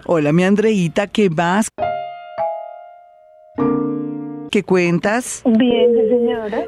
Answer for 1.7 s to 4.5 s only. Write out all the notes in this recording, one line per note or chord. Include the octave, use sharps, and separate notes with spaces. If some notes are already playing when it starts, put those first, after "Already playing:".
D#5 F5
E5 G#5
D3 A#3 C4 D6